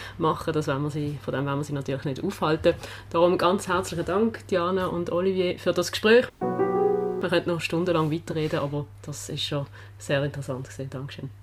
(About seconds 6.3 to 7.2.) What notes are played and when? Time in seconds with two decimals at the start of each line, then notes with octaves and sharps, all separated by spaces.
6.41 B2 F#3 B3 F#4
6.59 G4
6.76 G#4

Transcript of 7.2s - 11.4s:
Wir könnten noch stundenlang weiterreden, aber das ist schon sehr interessant gewesen. Dankeschön.